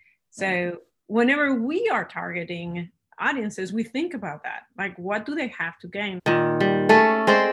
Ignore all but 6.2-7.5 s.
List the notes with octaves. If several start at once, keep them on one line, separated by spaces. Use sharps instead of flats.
A#2 D#3
G3
A3 C#4 A4
G#3 C4 C5 D5